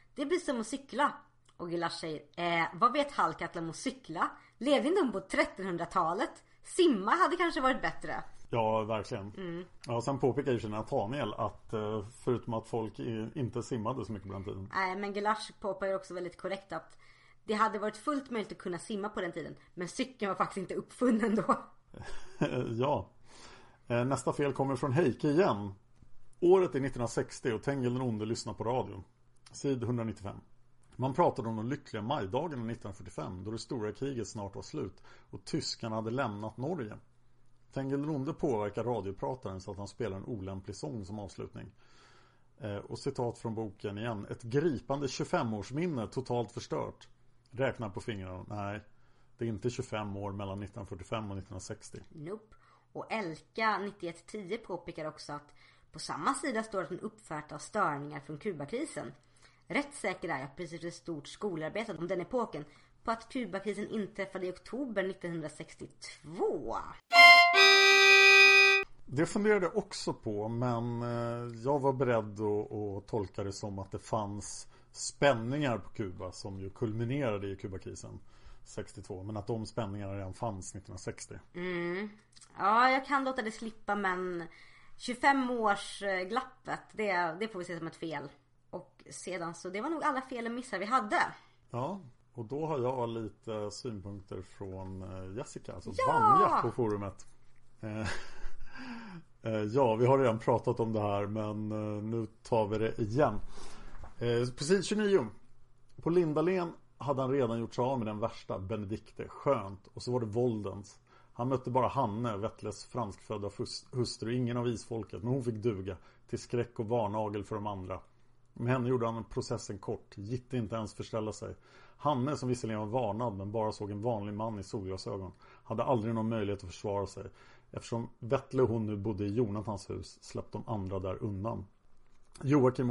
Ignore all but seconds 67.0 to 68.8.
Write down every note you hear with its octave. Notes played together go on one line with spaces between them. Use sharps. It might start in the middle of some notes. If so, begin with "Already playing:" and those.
F5 C6
G4 D#6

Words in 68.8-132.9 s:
Det funderade jag också på men eh, jag var beredd att, att tolka det som att det fanns spänningar på Kuba som ju kulminerade i Kubakrisen 62 men att de spänningarna redan fanns 1960. Ja, jag kan låta det slippa men 25 års eh, glappet, det, det får vi se som ett fel. Och sedan så, det var nog alla fel och missar vi hade. Ja, och då har jag lite synpunkter från eh, Jessica, alltså Ja! Vanja på forumet. Eh, eh, Ja, vi har redan pratat om det här men nu tar vi det igen. Sid 29. På Lindalen hade han redan gjort sig av med den värsta, Benedikte. Skönt. Och så var det våldens. Han mötte bara Hanne, Vettles franskfödda hustru, ingen av isfolket. Men hon fick duga. Till skräck och varnagel för de andra. Med henne gjorde han processen kort. Gitte inte ens förställa sig. Hanne, som visserligen var varnad men bara såg en vanlig man i solglasögon, hade aldrig någon möjlighet att försvara sig. Eftersom Vettle och hon nu bodde i Jonathans hus släppte de andra där undan. Joakim